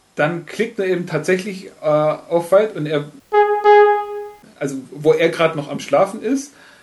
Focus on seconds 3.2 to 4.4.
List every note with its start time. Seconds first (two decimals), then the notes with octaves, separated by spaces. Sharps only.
3.33 G#4
3.65 G#4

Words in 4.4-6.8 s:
also wo er gerade noch am Schlafen ist,